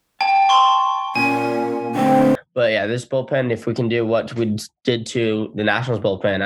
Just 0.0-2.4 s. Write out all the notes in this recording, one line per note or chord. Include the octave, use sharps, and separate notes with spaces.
G5 A5
C6 C#6
A#2 C#4 G#5
D3 A3 C4 G5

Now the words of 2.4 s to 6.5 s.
but yeah, this bullpen, if we can do what we did to the Nationals bullpen,